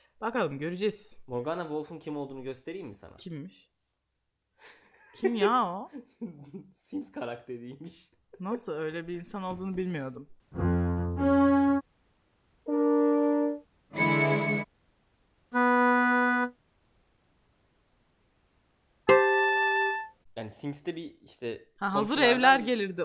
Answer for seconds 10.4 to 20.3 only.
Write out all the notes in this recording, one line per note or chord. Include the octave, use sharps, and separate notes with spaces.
F2
C#4
D4 A#4
D3 E3 G#3 E4 C#7
B3 B4
G4 C5 A5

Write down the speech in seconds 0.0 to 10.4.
Bakalım göreceğiz. Morgana Wolf'un kim olduğunu göstereyim mi sana? Kimmiş? Kim ya o? Sims karakteriymiş. Nasıl öyle bir insan olduğunu bilmiyordum.